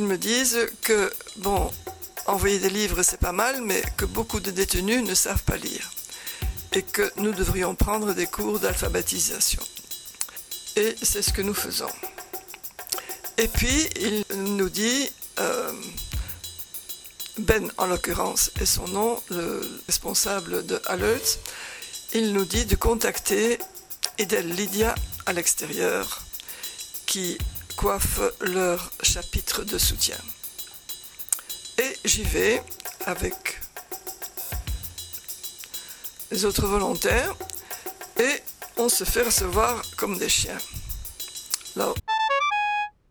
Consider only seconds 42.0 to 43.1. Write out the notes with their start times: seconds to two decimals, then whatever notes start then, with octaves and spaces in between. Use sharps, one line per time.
42.08 A5
42.19 A5
42.30 C#5
42.40 D6
42.51 G#5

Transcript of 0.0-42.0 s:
me disent que, bon, envoyer des livres c'est pas mal, mais que beaucoup de détenus ne savent pas lire. Et que nous devrions prendre des cours d'alphabétisation. Et c'est ce que nous faisons. Et puis, il nous dit, euh, Ben en l'occurrence est son nom, le responsable de Alert, il nous dit de contacter Edel Lydia à l'extérieur qui coiffe leur chapitre de soutien. Et j'y vais avec les autres volontaires et on se fait recevoir comme des chiens. Alors